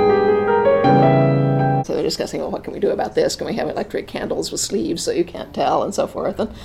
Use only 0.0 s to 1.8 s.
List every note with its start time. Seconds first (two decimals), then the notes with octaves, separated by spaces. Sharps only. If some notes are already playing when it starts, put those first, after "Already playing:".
Already playing: G#2 G3 B3 G#4 G5
0.09 G4
0.28 G#4
0.47 A#4
0.65 C#5
0.84 C#3 E3 G3 B3 G5
1.02 E5
1.59 G5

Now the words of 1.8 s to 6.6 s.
So they're discussing, well, what can we do about this? Can we have electric candles with sleeves so you can't tell, and so forth, and